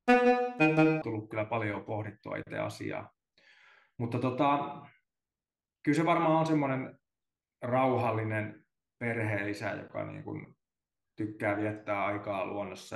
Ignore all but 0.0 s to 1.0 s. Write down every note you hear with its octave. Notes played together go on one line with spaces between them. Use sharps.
B3
B3
D#3
D#3